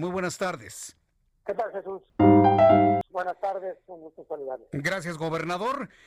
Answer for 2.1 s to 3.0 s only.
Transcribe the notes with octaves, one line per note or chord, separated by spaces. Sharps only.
G#2 G3 F5
G5
E5
G#2 G3 F5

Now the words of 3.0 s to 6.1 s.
Buenas tardes, un gusto saludarle. Gracias, gobernador.